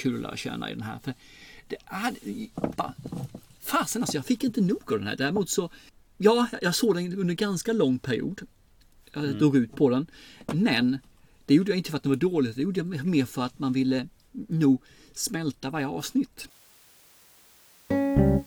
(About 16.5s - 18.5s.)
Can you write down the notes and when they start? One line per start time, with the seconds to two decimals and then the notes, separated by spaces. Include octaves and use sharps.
17.90 C#4
18.16 C#2 G3